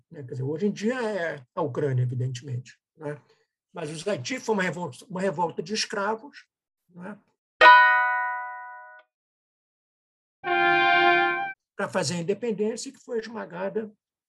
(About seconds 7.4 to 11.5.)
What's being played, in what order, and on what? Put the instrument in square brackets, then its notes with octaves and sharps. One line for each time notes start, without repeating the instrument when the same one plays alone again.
[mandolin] D#5 F#5 B5
[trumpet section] F4 [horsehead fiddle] G5